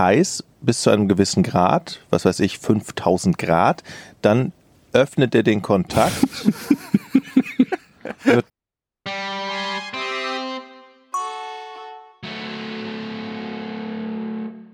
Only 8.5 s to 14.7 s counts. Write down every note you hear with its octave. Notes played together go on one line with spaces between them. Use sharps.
G3
G#5 C6
C4 G4 E5 D#6
F#4 A4 C#6
F#3 A3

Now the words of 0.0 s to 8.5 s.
heiß bis zu einem gewissen Grad, was weiß ich, 5000 Grad. Dann öffnet er den Kontakt. wird